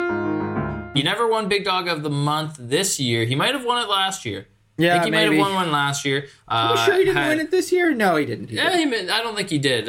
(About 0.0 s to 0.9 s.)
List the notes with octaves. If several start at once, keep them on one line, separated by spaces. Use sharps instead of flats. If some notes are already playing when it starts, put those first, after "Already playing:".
Already playing: F4
G#2
D#3
G#2
D2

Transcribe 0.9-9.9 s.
he never won Big Dog of the Month this year. He might have won it last year. I Yeah, think he maybe. might have won one last year. Uh, Are you sure he didn't had- win it this year? No, he didn't. He Yeah, he, I don't think he did.